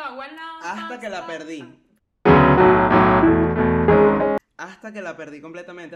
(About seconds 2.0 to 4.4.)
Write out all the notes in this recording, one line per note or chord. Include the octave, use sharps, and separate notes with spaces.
D2 C#3 F#3 B3 G#4
B1 A2 F#3 F#4
B1 A2 F#3
E2 B2 A3 E4
E2 B2 A3
G#1 G#2 G#3 C#4 G#4
G#3 C#4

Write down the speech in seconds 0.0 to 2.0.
de agua al lado. hasta que la perdí.